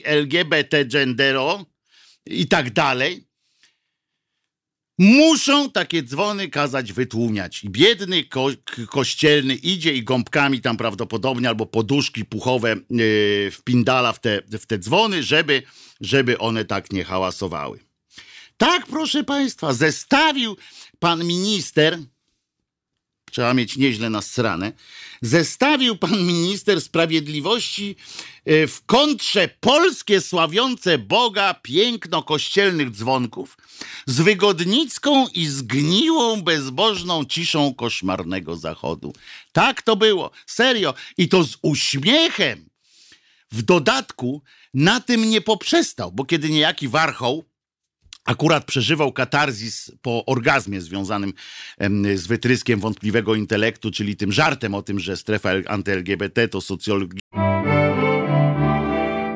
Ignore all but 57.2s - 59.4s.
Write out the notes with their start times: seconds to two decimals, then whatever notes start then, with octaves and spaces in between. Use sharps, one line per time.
57.34 G2 G3 E4
57.64 G2 D3 G3 D4 A4
57.95 D3 C4 A4
58.25 D3 C4 E4
58.56 D2 D3 A3 E4 G4
58.87 E3 A3 D4 G4